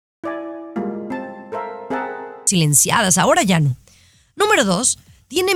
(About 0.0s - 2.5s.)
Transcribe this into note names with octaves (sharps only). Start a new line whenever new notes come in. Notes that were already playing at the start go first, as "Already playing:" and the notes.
E4 D5 G#5
G3 G#3 A#3 F4
C4 A5
A4 A#4 C5 E5 F5
C4 G#4 A#4 E5 F#5 A5